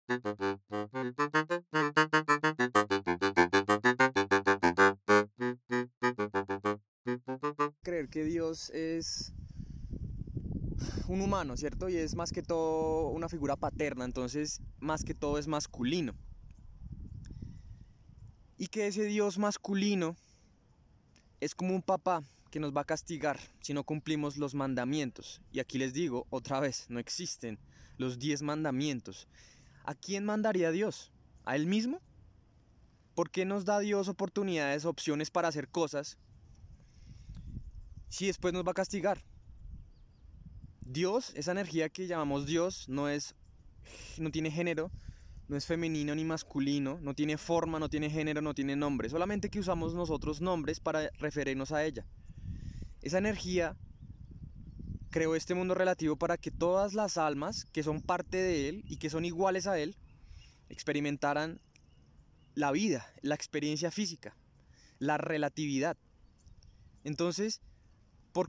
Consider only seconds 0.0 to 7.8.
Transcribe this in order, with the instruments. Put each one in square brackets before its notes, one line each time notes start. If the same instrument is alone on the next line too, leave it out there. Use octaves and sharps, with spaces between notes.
[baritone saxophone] B2
G#2
G2
G#2
C3
B2
D3
D#3
F3
D#3
D3
D#3
D#3
D3
D#3
B2
G#2
G2
F2
G2
F2
G2
G#2
B2
C3
G2
G2
G2
F2
G2
G#2
B2
B2
B2
G#2
G2
G2
G#2
B2
C3
D3
D3